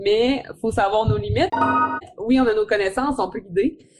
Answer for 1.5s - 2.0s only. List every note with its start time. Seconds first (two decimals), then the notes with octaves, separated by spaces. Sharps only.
1.52 A#5
1.57 F#6
1.61 D#6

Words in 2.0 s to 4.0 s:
Oui, on a nos connaissances, on peut guider,